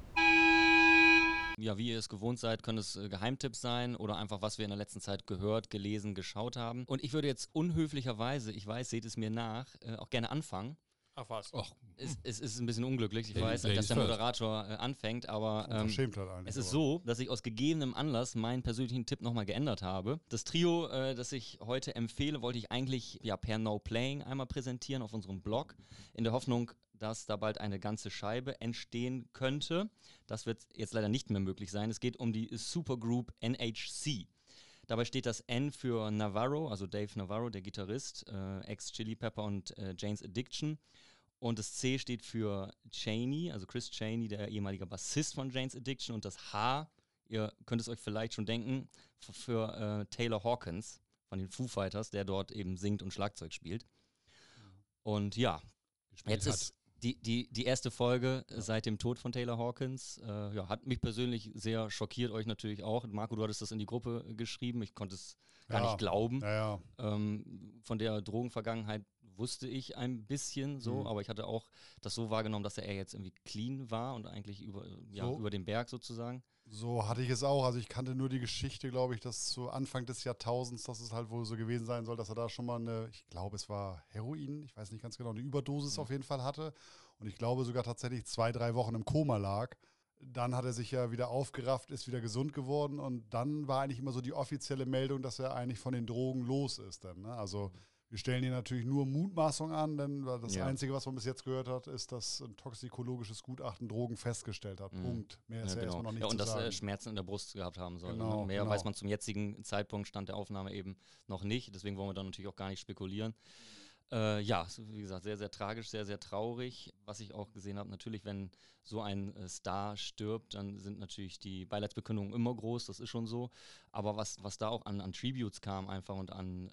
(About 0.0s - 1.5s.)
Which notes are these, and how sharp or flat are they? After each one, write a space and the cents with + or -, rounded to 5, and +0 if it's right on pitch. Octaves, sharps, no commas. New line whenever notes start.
E4 -15 G#5 -10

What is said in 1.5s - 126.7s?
Ja, wie ihr es gewohnt seid, können es äh, Geheimtipps sein oder einfach, was wir in der letzten Zeit gehört, gelesen, geschaut haben. Und ich würde jetzt unhöflicherweise, ich weiß, seht es mir nach, äh, auch gerne anfangen. Ach was. Och, Es, es ist ein bisschen unglücklich, ich Ladies weiß, dass der first. Moderator äh, anfängt, aber ähm, eigentlich. es ist aber. so, dass ich aus gegebenem Anlass meinen persönlichen Tipp nochmal geändert habe. Das Trio, äh, das ich heute empfehle, wollte ich eigentlich ja per No Playing einmal präsentieren auf unserem Blog, in der Hoffnung, dass da bald eine ganze Scheibe entstehen könnte. Das wird jetzt leider nicht mehr möglich sein. Es geht um die Supergroup NHC. Dabei steht das N für Navarro, also Dave Navarro, der Gitarrist, äh, ex-Chili Pepper und äh, Jane's Addiction. Und das C steht für Cheney, also Chris Cheney, der ehemalige Bassist von Jane's Addiction. Und das H, ihr könnt es euch vielleicht schon denken, f- für äh, Taylor Hawkins von den Foo Fighters, der dort eben singt und Schlagzeug spielt. Und ja, Jetzt hat. ist die, die, die erste Folge äh, seit dem Tod von Taylor Hawkins. Äh, ja, hat mich persönlich sehr schockiert, euch natürlich auch. Marco, du hattest das in die Gruppe äh, geschrieben. Ich konnte es gar Ja. nicht glauben. Ja, ja. Ähm, von der Drogenvergangenheit wusste ich ein bisschen so, Mhm. aber ich hatte auch das so wahrgenommen, dass er jetzt irgendwie clean war und eigentlich über, äh, ja, So. über den Berg sozusagen. So hatte ich es auch. Also ich kannte nur die Geschichte, glaube ich, dass zu Anfang des Jahrtausends, dass es halt wohl so gewesen sein soll, dass er da schon mal eine, ich glaube, es war Heroin, ich weiß nicht ganz genau, eine Überdosis auf jeden Fall hatte. Und ich glaube sogar tatsächlich zwei, drei Wochen im Koma lag. Dann hat er sich ja wieder aufgerafft, ist wieder gesund geworden und dann war eigentlich immer so die offizielle Meldung, dass er eigentlich von den Drogen los ist. Dann, ne? Also wir stellen hier natürlich nur Mutmaßung an, denn das Ja. Einzige, was man bis jetzt gehört hat, ist, dass ein toxikologisches Gutachten Drogen festgestellt hat. Punkt. Mehr ist ja, erstmal noch nicht Mhm. ja, und zu dass sagen. er Schmerzen in der Brust gehabt haben soll. Genau? Mehr genau. weiß man zum jetzigen Zeitpunkt, Stand der Aufnahme eben noch nicht. Deswegen wollen wir da natürlich auch gar nicht spekulieren. Äh, ja, wie gesagt, sehr, sehr tragisch, sehr, sehr traurig. Was ich auch gesehen habe, natürlich, wenn so ein äh, Star stirbt, dann sind natürlich die Beileidsbekundungen immer groß, das ist schon so. Aber was, was da auch an, an Tributes kam einfach und an